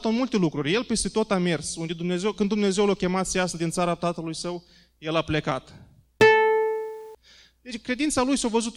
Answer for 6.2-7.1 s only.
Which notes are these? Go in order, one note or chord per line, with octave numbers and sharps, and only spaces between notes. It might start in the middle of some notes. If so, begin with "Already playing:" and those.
A4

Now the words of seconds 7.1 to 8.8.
Deci credința lui s-a văzut